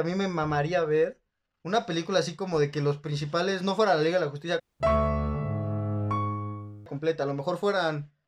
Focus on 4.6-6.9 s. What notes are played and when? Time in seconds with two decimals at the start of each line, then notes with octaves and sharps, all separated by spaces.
4.83 D2 D3 E5 C#6
5.40 G#2
6.11 C#6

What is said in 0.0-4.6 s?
A mí me mamaría ver una película así como de que los principales no fuera la Liga de la Justicia